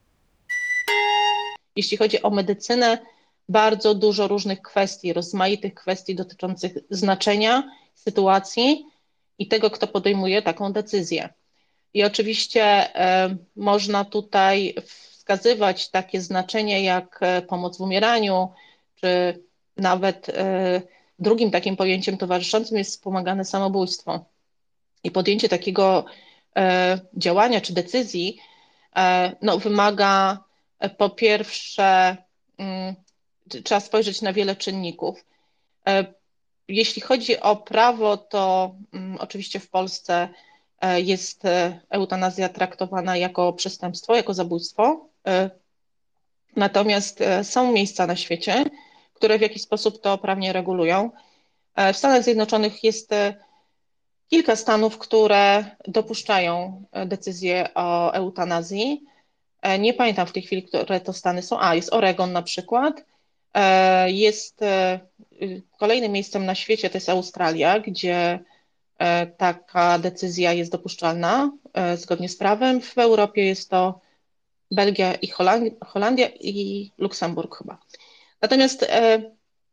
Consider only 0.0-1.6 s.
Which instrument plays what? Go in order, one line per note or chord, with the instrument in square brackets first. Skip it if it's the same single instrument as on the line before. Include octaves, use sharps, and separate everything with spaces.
[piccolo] B6
[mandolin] G#4 [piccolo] A#5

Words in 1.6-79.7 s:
jeśli chodzi o medycynę, bardzo dużo różnych kwestii, rozmaitych kwestii dotyczących znaczenia sytuacji i tego, kto podejmuje taką decyzję. I oczywiście e, można tutaj wskazywać takie znaczenie jak e, pomoc w umieraniu, czy nawet drugim takim pojęciem towarzyszącym jest wspomagane samobójstwo. I podjęcie takiego działania czy decyzji no, wymaga po pierwsze, mm, trzeba spojrzeć na wiele czynników. Jeśli chodzi o prawo, to mm, oczywiście w Polsce e, jest e, eutanazja traktowana jako przestępstwo, jako zabójstwo. E, natomiast są miejsca na świecie, które w jakiś sposób to prawnie regulują. W Stanach Zjednoczonych jest kilka stanów, które dopuszczają decyzję o eutanazji. Nie pamiętam w tej chwili, które to stany są. A, jest Oregon na przykład. Jest Kolejnym miejscem na świecie to jest Australia, gdzie e, taka decyzja jest dopuszczalna e, zgodnie z prawem. W Europie jest to Belgia i Holandia i Luksemburg chyba. Natomiast e,